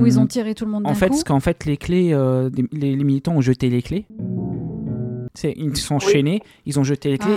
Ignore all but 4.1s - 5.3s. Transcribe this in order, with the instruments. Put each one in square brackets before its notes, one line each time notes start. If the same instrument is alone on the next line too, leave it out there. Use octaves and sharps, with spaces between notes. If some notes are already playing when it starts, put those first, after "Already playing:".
Already playing: [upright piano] A3
[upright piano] B2 [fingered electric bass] F#3
[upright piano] C#2
[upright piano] C#2 [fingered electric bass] E3
[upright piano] A3
[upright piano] B2 [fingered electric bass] D3